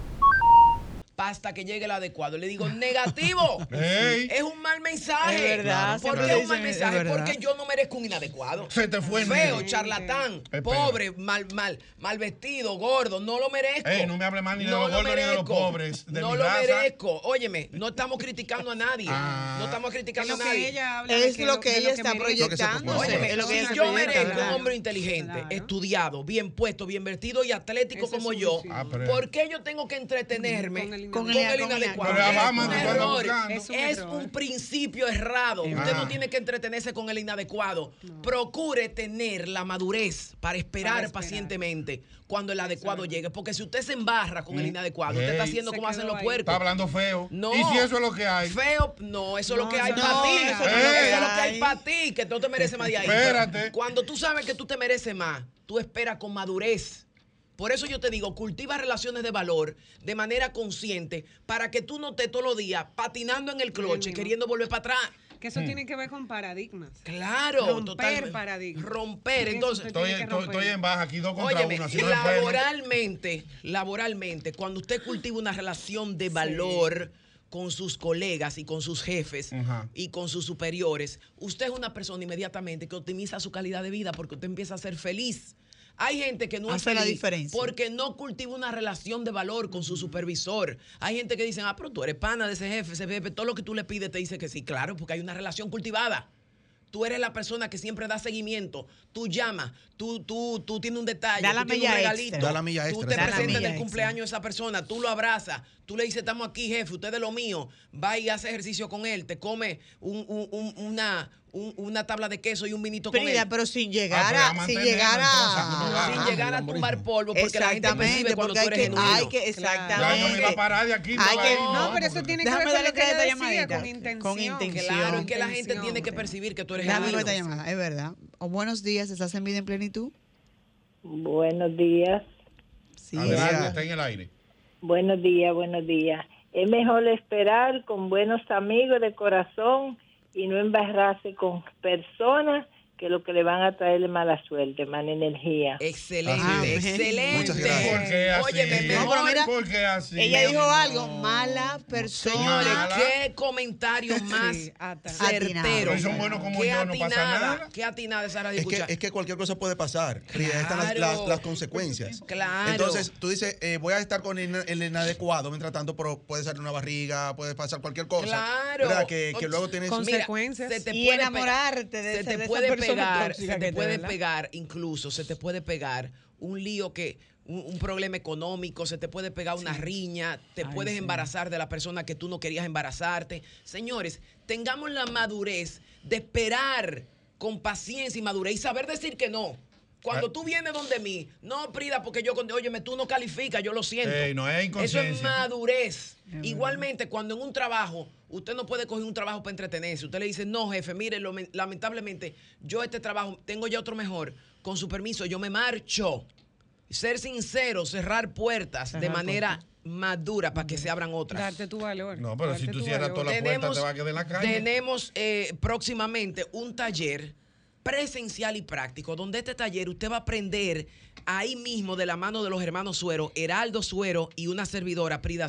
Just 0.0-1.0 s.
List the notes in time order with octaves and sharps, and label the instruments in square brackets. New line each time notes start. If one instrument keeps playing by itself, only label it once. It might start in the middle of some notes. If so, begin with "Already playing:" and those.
[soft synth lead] C#6
G6
A#5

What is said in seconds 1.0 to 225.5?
Hasta que llegue el adecuado. Le digo, negativo. Es un mal mensaje. Es verdad, ¿Por qué es un mal mensaje? Porque yo no merezco un inadecuado. Se te fue el Feo, charlatán, Espera. pobre, mal, mal, mal vestido, gordo. No lo merezco. Ey, no me hable mal ni de No los lo gordos ni de los merezco. pobres, de no mi lo raza. merezco. Óyeme, no estamos criticando a nadie. Ah. No estamos Es criticando a nadie. ella habla Es lo que ella está proyectando. propone. Óyeme, es lo que si yo merezco un hombre inteligente, Claro. estudiado, bien puesto, bien vestido y atlético Ese como yo. Ah, ¿por qué yo tengo que entretenerme Con el inadecuado? Pero Es. Es un Es error. un principio errado. Usted no tiene que entretenerse con el inadecuado. Procure tener la madurez para esperar, Para esperar. pacientemente cuando el adecuado llegue. Porque si usted se embarra con el inadecuado, usted está haciendo Se como hacen los puercos. Está hablando feo. No. ¿Y si eso es lo que hay? Feo, no, eso es lo que hay para no, ti. eso es lo que Eso es lo hay. que hay para ti, que tú te mereces más de ahí. Espérate. Cuando tú sabes que tú te mereces más, tú esperas con madurez. Por eso yo te digo, cultiva relaciones de valor de manera consciente para que tú no estés todos los días patinando en el cloche, queriendo volver para atrás. Que eso tiene que ver con paradigmas. Claro, Romper totalmente. paradigmas. Romper, entonces. Estoy, en baja aquí, dos contra Óyeme, laboralmente, laboralmente, cuando usted cultiva una relación de valor con sus colegas y con sus jefes y con sus superiores, usted es una persona inmediatamente que optimiza su calidad de vida porque usted empieza a ser feliz. Hay gente que no Hace es la diferencia. porque no cultiva una relación de valor con su supervisor. Hay gente que dice, ah, pero tú eres pana de ese jefe, ese jefe, todo lo que tú le pides te dice que sí. Claro, porque hay una relación cultivada. Tú eres la persona que siempre da seguimiento. Tú llamas, tú, tú, tú tienes un detalle, Da la tú tienes un regalito. extra. Da la milla Tú extra, te Da la presentas en el cumpleaños de esa persona, tú lo abrazas, tú le dices, estamos aquí, jefe, usted de lo mío, va y hace ejercicio con él, te come un- un- un- una, un- una tabla de queso y un vinito con Frida, él. pero sin Ah, llegar pero a a, sin llegar entonces, a, no sin Ah, llegar a tumbar polvo, porque la gente percibe Exactamente, cuando porque tú hay eres que, genuino. hay que, Ya exactamente. yo me iba a parar de aquí. Hay que- no, No, pero eso tiene que ver con lo que llamadita. decía, con intención. Con intención. Claro, y que la gente tiene que percibir que tú eres genuino. esta llamada, es verdad. O buenos días, ¿estás en vida en plenitud? Buenos días, Sí. Adelante, está en el aire. buenos días, buenos días. Es mejor esperar con buenos amigos de corazón y no embarrarse con personas que lo que le van a traer es mala suerte, mala energía. Excelente, es. excelente. Muchas gracias. ¿Por qué así? Óyeme, No, pero mejor. mira, ¿Por qué así? Ella dijo No. algo, mala persona. Señores, Mala. qué comentario más ata. certero. Son buenos como qué yo, no pasa atinada, nada. Qué atinada esa radio Es que, escucha. es que cualquier cosa puede pasar. Ahí están las, Claro. las- las consecuencias. Claro. Entonces, tú dices, eh, voy a estar con el, el inadecuado, mientras tanto, pero puede ser una barriga, puede pasar cualquier cosa. Claro. ¿verdad? Que, que luego tienes... Mira, consecuencias. se te Y puede enamorarte pegar- de se ese- te de esa puede persona pegar, se te puede ¿verdad? pegar, incluso se te puede pegar un lío que un, un problema económico, se te puede pegar una riña, te Ay, puedes sí. embarazar de la persona que tú no querías embarazarte. Señores, tengamos la madurez de esperar con paciencia y madurez y saber decir que no. Cuando Ah. tú vienes donde mí, no, Prida, porque yo, con- óyeme, tú no calificas, yo lo siento. Ey, no es Eso es madurez. Igualmente, cuando en un trabajo, usted no puede coger un trabajo para entretenerse. Usted le dice, no, jefe, mire, lo- lamentablemente, yo este trabajo, tengo ya otro mejor. Con su permiso, yo me marcho. Ser sincero, cerrar puertas de manera madura para que se abran otras. Darte tu valor. No, pero si tú cierras valor. toda la puerta, te va a quedar en la calle. tenemos eh, próximamente un taller presencial y práctico, donde este taller usted va a aprender ahí mismo de la mano de los hermanos Suero, Heraldo Suero y una servidora, Prida